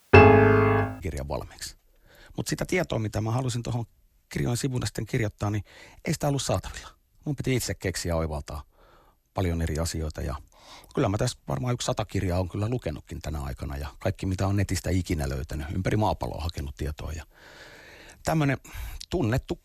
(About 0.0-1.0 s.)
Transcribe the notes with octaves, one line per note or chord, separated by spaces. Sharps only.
G#1 A3 G#4 E7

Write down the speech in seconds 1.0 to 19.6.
kirjan valmiiksi. Mutta sitä tietoa, mitä mä halusin tuohon kirjojen sivuun sitten kirjoittaa, niin ei sitä ollut saatavilla. Mun piti itse keksiä oivaltaa paljon eri asioita ja kyllä mä tässä varmaan yksi sata kirjaa on kyllä lukenutkin tänä aikana ja kaikki mitä on netistä ikinä löytänyt, ympäri maapalloa hakenut tietoa ja tämmöinen tunnettu